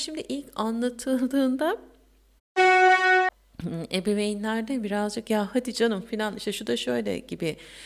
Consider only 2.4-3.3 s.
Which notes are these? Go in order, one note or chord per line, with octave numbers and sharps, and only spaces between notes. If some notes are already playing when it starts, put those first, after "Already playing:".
F#4
F#4